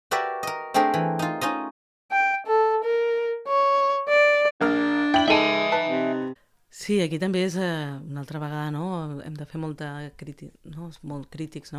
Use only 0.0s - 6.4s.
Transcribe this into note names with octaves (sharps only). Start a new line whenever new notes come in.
F#4 G4 A#4 B4 D5 E5
A#4 D#5
A3 C4 D4 G4 G#4 A#4
E3
D#4 F4
C#4 D#4 F4 D#5
G5
A4
A#4
C#5
D5
A#1 A#3 D4 F6
E4 G5 F#7
G#3 D#4 G#4 A4 E5 G#5 A5 D#7
B4 A5
C3